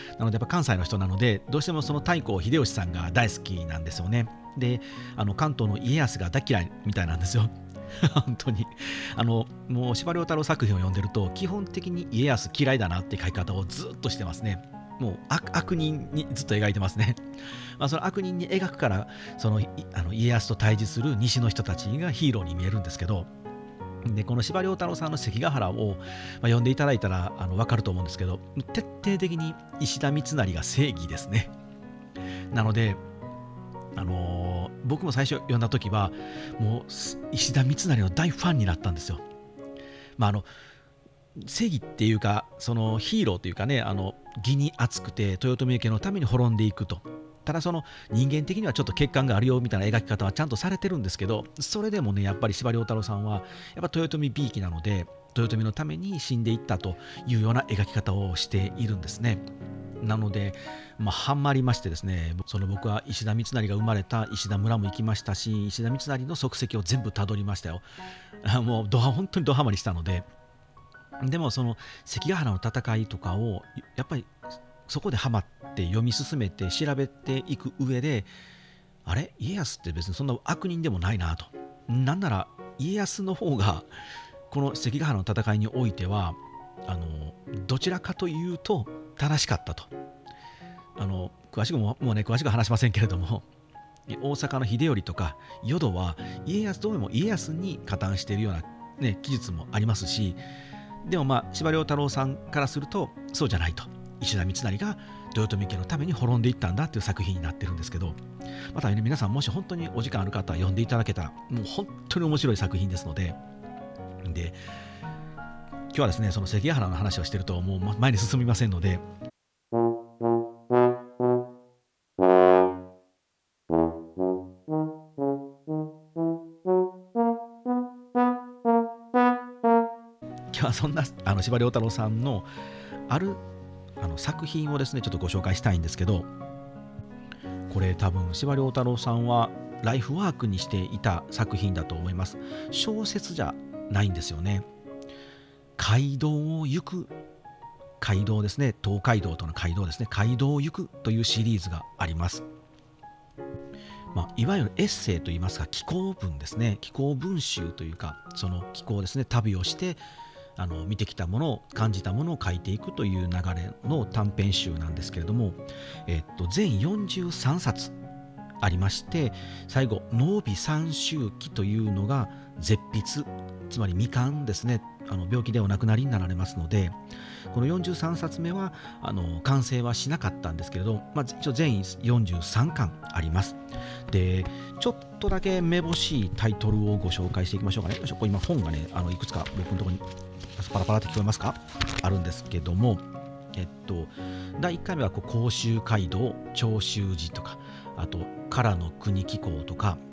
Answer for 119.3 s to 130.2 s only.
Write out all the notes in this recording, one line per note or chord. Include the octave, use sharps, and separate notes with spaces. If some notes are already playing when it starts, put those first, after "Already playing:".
A#2
A#2
B2
B2
F#2
E2
F#2
D#3
C#3
D#3
E3
F#3
A#3
B3
B3
A#3
B3
A#3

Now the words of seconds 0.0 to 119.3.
なのでやっぱ関西の人なのでどうしてもその太閤秀吉さんが大好きなんですよね。であの関東の家康が大嫌いみたいなんですよ。本当に。あのもう司馬太郎作品を読んでると基本的に家康嫌いだなって書き方をずっとしてますね。もう悪人にずっと描いてますね。まあ、その悪人に描くからそのあの家康と対峙する西の人たちがヒーローに見えるんですけどでこの司馬太郎さんの関ヶ原を、まあ、読んでいただいたらあの分かると思うんですけど徹底的に石田三成が正義ですね。なのであのー、僕も最初読んだ時はもう石田三成の大ファンになったんですよ。まあ、あの正義っていうかそのヒーローというかねあの義に厚くて豊臣家のために滅んでいくとただその人間的にはちょっと欠陥があるよみたいな描き方はちゃんとされてるんですけどそれでもねやっぱり司馬太郎さんは やっぱ豊臣 B 期なので豊臣のために死んでいったと いうような描き方をしているんですね。なので、まあ、はまりましてですねその僕は石田三成が生まれた石田村も行きましたし石田三成の足跡を全部たどりましたよ。もうドハ本当にドハマりしたのででもその関ヶ原の戦いとかをやっぱりそこでハマって読み進めて調べていく上であれ？家康って別にそんな悪人でもないなと。なんなら家康の方がこの関ヶ原の戦いにおいてはあのどちらかというと正しかったと。あの詳しくももうね詳しく話しませんけれども大阪の秀頼とか淀は家康どうも家康に加担しているような、ね、記述もありますしでもまあ司馬太郎さんからするとそうじゃないと。石田三成が豊臣家のために滅んでいったんだっていう作品になってるんですけどまたね皆さんもし本当にお時間ある方は読んでいただけたらもう本当に面白い作品ですのでで今日はですねその関ヶ原の話をしてるともう前に進みませんので